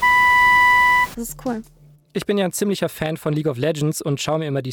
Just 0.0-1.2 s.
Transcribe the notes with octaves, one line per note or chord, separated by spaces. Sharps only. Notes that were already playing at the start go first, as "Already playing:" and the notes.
B5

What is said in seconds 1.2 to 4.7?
Das ist cool. Ich bin ja ein ziemlicher Fan von League of Legends und schaue mir immer die